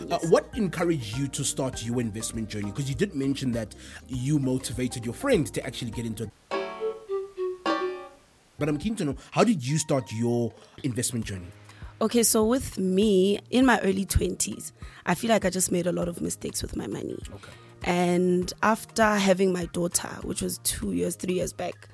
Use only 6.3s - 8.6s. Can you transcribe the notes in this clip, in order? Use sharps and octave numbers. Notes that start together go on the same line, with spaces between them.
F#3 A3 C#4 E4 G4
A4
G4
F#4
C#4 E4 G4 D5
F#4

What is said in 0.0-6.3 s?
Uh, what encouraged you to start your investment journey? Because you did mention that you motivated your friend to actually get into it.